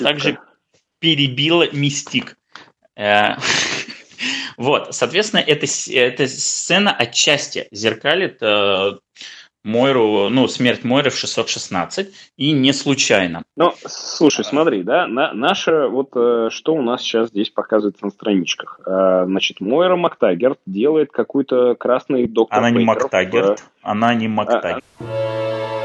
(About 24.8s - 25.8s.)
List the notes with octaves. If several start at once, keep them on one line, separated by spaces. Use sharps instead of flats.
A#2 A#3 E4 A4 C#5